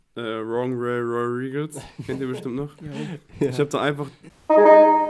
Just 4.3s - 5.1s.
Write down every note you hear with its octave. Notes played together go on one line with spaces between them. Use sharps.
D#4
G#3
D#4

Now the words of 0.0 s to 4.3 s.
äh, Wrong Ray Roy Regals, kennt ihr bestimmt noch. Ja. Ich habe da einfach